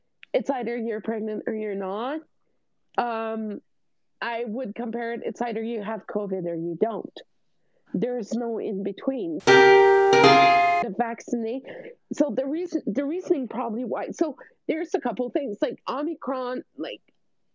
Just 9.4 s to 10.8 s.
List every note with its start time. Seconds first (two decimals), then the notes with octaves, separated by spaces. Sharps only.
9.47 G4 A#4
10.13 A#4
10.24 F4 G#4